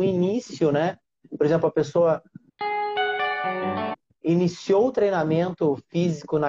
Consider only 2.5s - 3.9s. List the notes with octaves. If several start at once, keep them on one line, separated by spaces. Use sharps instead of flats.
G#4
F#5
D5
F#3
G2
A3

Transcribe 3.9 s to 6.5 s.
iniciou o treinamento físico na